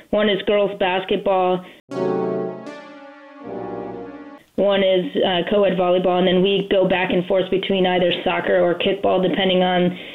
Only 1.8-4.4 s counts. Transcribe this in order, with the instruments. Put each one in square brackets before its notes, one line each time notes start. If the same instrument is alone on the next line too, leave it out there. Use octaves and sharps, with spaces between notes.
[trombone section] C3 D#3 F#3 A3 [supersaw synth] C#4
[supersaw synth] D4
[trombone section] B1 A#2 G3 A#3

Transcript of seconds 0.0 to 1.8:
One is girls basketball,